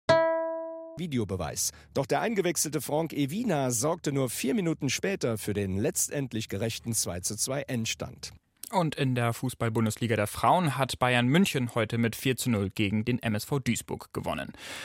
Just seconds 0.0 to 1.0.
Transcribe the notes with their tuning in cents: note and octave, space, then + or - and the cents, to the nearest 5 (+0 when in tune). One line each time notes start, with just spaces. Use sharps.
E4 -15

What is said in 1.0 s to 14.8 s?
Videobeweis. Doch der eingewechselte Frank Evina sorgte nur vier Minuten später für den letztendlich gerechten 2 zu 2 Endstand. Und in der Fußball-Bundesliga der Frauen hat Bayern München heute mit 4 zu 0 gegen den MSV Duisburg gewonnen.